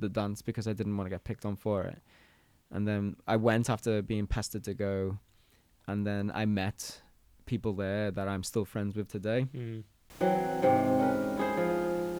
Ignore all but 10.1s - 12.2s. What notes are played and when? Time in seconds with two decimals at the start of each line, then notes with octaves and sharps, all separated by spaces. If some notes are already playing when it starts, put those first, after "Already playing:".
10.21 E3 F#3 C4
10.62 G#2 C3 C4
10.99 C#4 A#4 B4
11.37 E4 G#4 C5
11.57 F3